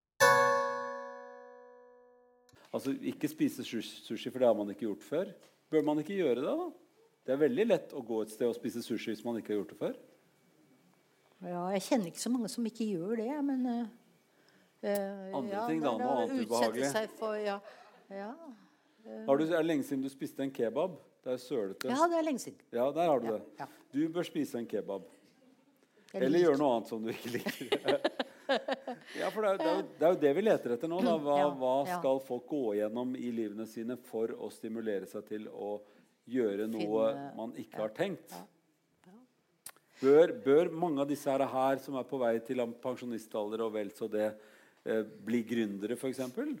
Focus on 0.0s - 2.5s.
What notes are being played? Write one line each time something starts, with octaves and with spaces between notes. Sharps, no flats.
B3 C#5 A5